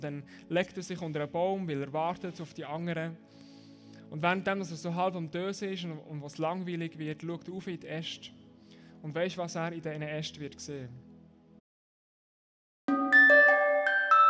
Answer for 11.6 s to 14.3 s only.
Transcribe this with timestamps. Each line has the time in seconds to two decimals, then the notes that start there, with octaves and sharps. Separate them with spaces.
12.88 C#4
13.13 A6
13.30 D5
13.48 G5
13.87 G6
14.11 E6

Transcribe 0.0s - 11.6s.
dann legt er sich unter einen Baum, weil er wartet auf die anderen. Und während er so halb am Dösen ist und, und was langweilig wird, schaut er auf in die Äste. Und weißt was er in diesen Ästen wird sehen?